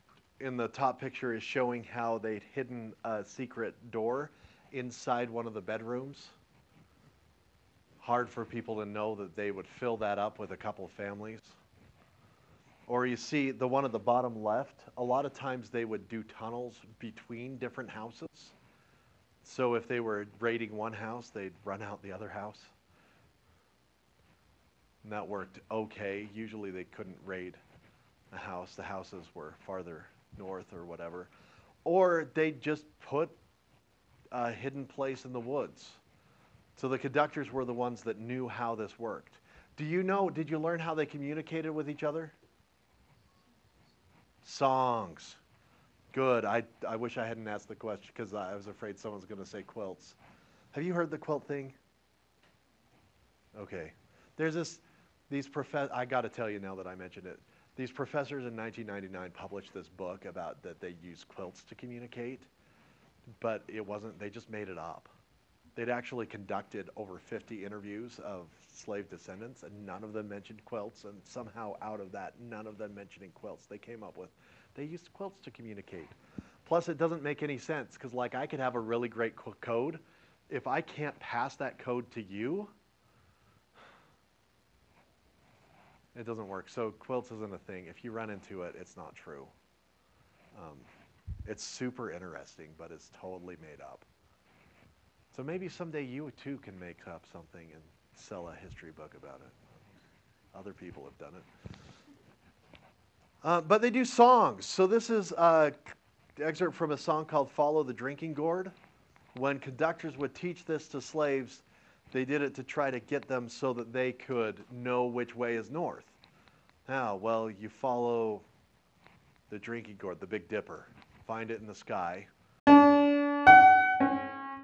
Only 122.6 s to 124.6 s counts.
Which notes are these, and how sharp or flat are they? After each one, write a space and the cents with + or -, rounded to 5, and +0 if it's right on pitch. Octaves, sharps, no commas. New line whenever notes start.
D4 -35
F#5 +30
C#4 -30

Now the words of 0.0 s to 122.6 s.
in the top picture is showing how they'd hidden a secret door inside one of the bedrooms hard for people to know that they would fill that up with a couple families. Or you see the one at the bottom left, a lot of times they would do tunnels between different houses. So if they were raiding one house, they'd run out the other house. And that worked okay. Usually they couldn't raid a house, the houses were farther north or whatever. Or they'd just put a hidden place in the woods so the conductors were the ones that knew how this worked. Do you know, did you learn how they communicated with each other? Songs. Good. I, I wish I hadn't asked the question because I was afraid someone's going to say quilts. Have you heard the quilt thing? Okay. There's this, these professors, I got to tell you now that I mentioned it. These professors in 1999 published this book about that they use quilts to communicate, but it wasn't, they just made it up. They'd actually conducted over 50 interviews of slave descendants, and none of them mentioned quilts. And somehow, out of that, none of them mentioning quilts, they came up with they used quilts to communicate. Plus, it doesn't make any sense because, like, I could have a really great code. If I can't pass that code to you, it doesn't work. So, quilts isn't a thing. If you run into it, it's not true. Um, It's super interesting, but it's totally made up. So maybe someday you too can make up something and sell a history book about it. Other people have done it. Uh, but they do songs. So this is an excerpt from a song called Follow the Drinking Gourd. When conductors would teach this to slaves, they did it to try to get them so that they could know which way is north. Now, Well, you follow the drinking gourd, the Big Dipper. Find it in the sky,